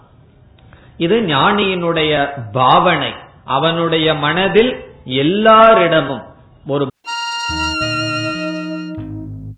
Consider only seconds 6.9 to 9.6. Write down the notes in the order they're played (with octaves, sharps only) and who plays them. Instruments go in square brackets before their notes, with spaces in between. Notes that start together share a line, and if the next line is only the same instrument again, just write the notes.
[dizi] A#5 [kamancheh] F6
[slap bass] D#2 F3 [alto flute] D#4
[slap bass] D1 D2 A#2 [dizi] D#5
[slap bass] F3
G#1 A2 C4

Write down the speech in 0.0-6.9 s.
இது ஞானியினுடைய பாவனை. அவனுடைய மனதில் எல்லாரிடமும் ஒரு